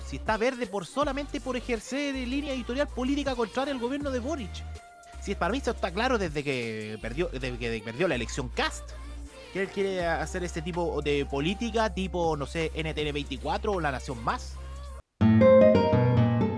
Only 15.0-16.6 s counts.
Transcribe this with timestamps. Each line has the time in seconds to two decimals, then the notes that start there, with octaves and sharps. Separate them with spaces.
15.21 A2
15.41 C5
15.61 D#5
15.75 A#4
15.92 B2
16.17 A#2
16.41 A4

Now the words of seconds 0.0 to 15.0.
Si está verde por solamente por ejercer línea editorial política contraria al gobierno de Boric. Si para mí eso está claro desde que perdió, desde que perdió la elección Cast. Que él quiere hacer ese tipo de política, tipo, no sé, NTN24 o La Nación Más.